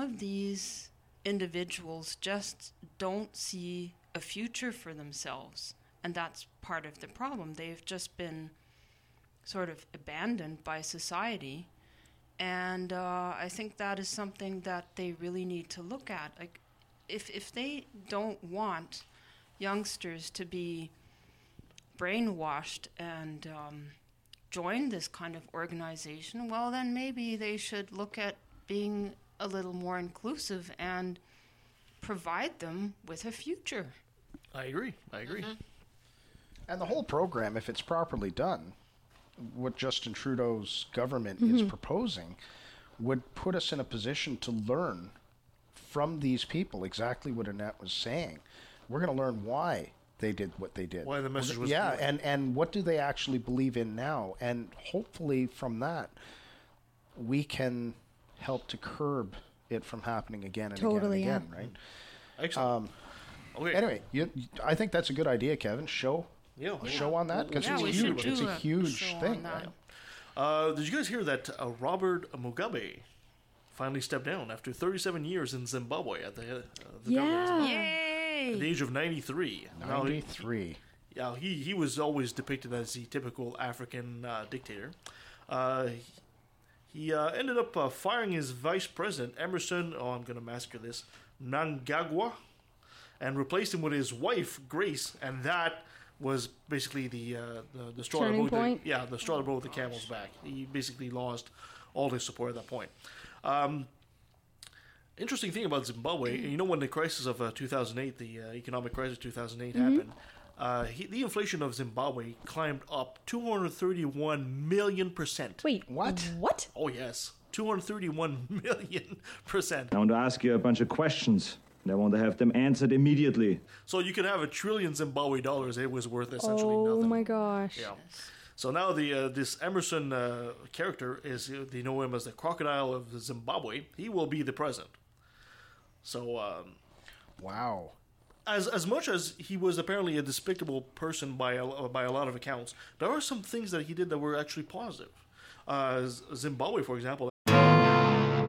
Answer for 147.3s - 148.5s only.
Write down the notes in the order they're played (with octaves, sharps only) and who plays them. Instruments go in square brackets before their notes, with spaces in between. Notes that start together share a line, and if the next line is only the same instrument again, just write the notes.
[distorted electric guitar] D#2 [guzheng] A2 [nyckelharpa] B3 F4
[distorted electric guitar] C#2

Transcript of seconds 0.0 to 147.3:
of these individuals just don't see a future for themselves, and that's part of the problem. They've just been sort of abandoned by society, and uh, I think that is something that they really need to look at. Like, if if they don't want youngsters to be brainwashed and um, join this kind of organization, well, then maybe they should look at being a little more inclusive and provide them with a future. I agree. I agree. Mm-hmm. And the whole program, if it's properly done, what Justin Trudeau's government is mm-hmm. proposing, would put us in a position to learn from these people exactly what Annette was saying. We're going to learn why they did what they did. Why the message was Yeah, and, and what do they actually believe in now? And hopefully from that, we can help to curb it from happening again and Totally, again yeah. and again, Excellent. okay. right? Anyway, you, I think that's a good idea, Kevin. Show Yeah. a show on that because Yeah, it's huge. It's a a huge thing. right? Uh, did you guys hear that uh, Robert Mugabe finally stepped down after 37 years in Zimbabwe at the, uh, the government of Yeah. Zimbabwe? Yay! at the age of 93? Now, he- 93. Yeah, he, he was always depicted as the typical African uh, dictator. Uh, he he uh, ended up uh, firing his vice president, Emerson, oh, I'm going to massacre this, Nangagwa, and replaced him with his wife, Grace, and that was basically the uh, the, the straw that Turning broke the, yeah the straw that broke the camel's back. He basically lost all his support at that point. Um, interesting thing about Zimbabwe, you know, when the crisis of uh, 2008, the uh, economic crisis of 2008 happened, uh, he, the inflation of Zimbabwe climbed up 231 million percent. Wait, What? What? Oh yes, 231 million percent. I want to ask you a bunch of questions, and I want to have them answered immediately. So you could have a trillion Zimbabwe dollars. It was worth essentially Oh nothing. Oh my gosh. Yeah. So now the uh, this Emerson uh, character is uh, they know him as the crocodile of Zimbabwe. He will be the president. So um, Wow. as as much as he was apparently a despicable person by a, by a lot of accounts, there are some things that he did that were actually positive. Uh, Zimbabwe, for example,